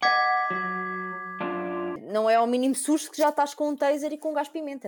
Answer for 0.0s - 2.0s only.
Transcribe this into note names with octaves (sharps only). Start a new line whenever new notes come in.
D#5 F#5 D6 G#6 B6
F#3
F#2 D4 F4